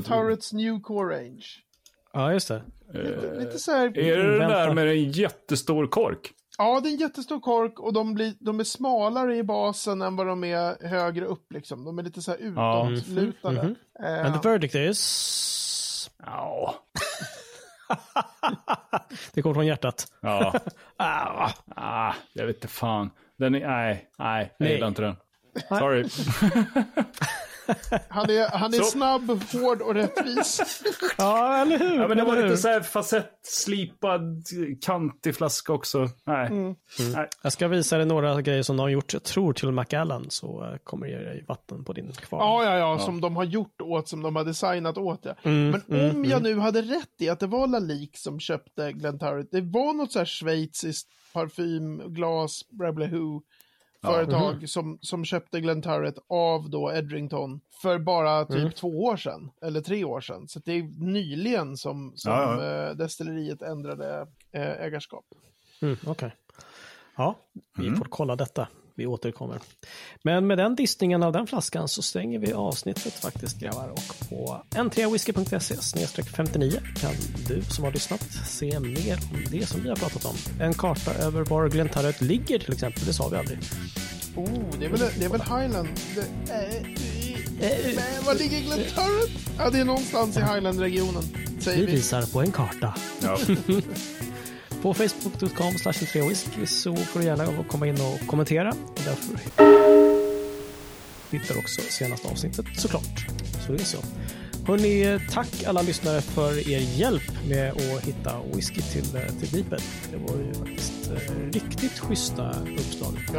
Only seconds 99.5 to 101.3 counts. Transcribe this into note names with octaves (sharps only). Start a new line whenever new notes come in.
D4 G#4 D#5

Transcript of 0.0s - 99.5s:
Turrets New Core Range. ja just det. Lite, lite så här... Är det Vänta. där med en jättestor kork? Ja, det är en jättestor kork och de, blir, de är smalare i basen än vad de är högre upp. Liksom. De är lite så här Ja. utåtlutade. Mhm. Eh, And the verdict is... Ja. Det kommer från hjärtat. Ja. Ah, Ah, jag vet inte fan. Den är, nej, nej, jag Nej. gillar inte den. Sorry. han är, han är Så- snabb, hård och rättvis. ja, eller hur? Ja, men det var lite så här facett, slipad, kantig flaska också. Nej. nej. Jag ska visa dig några grejer som de har gjort. Jag tror till Macallan så eh, kommer det ge dig vatten på din kvarn. Ja, ja, ja, som de har gjort åt, som de har designat åt. Ja. Mm, Men om jag nu hade rätt i att det var Lalique som köpte Glen Turret, det var något så här schweiziskt parfym, glas, Brablehu företag Mhm. som, som köpte Glen Turret av då Edrington för bara typ Mm. två år sedan, eller tre år sedan. Så det är nyligen som, som Ja, eh, destilleriet ändrade eh, ägarskap. Mm, Okej. Ja, vi Mm. får kolla detta. Vi återkommer. Men med den distningen av den flaskan så stänger vi avsnittet faktiskt grabbar. Och på n3whisky.se 59 kan du som har lyssnat se mer om det som vi har pratat om. En karta över var Glentarret ligger till exempel, det sa vi aldrig. Oh, det är väl, det är väl Highland? Det, äh, äh, äh, var ligger Glen Turret? Ja, det är någonstans i Highland-regionen, Vi vi. visar på en karta. Ja. På facebook.com whisky så får du gärna komma in och kommentera. Och